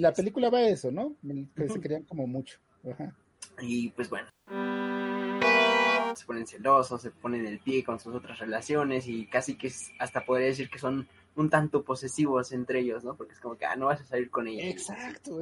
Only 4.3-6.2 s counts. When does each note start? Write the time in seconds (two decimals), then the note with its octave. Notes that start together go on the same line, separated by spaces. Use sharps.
4.49 G3 B3
5.42 A#3 A#4 B4 E5 G5 G#5 C#6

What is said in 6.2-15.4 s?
se ponen celosos, se ponen el pie con sus otras relaciones y casi que hasta podría decir que son un tanto posesivos entre ellos, ¿no? Porque es como que, ah, no vas a salir con ella. Exacto,